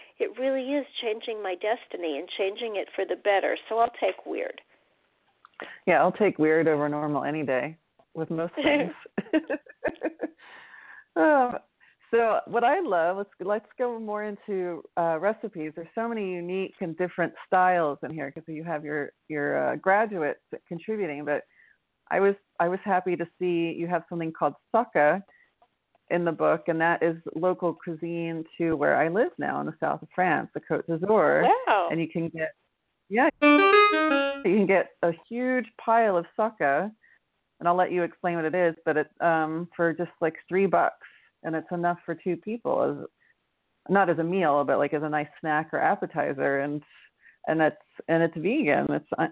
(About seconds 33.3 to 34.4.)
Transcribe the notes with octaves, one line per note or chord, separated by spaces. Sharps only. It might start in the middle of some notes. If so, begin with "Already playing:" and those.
D4
G4
G#4
D#4
C#4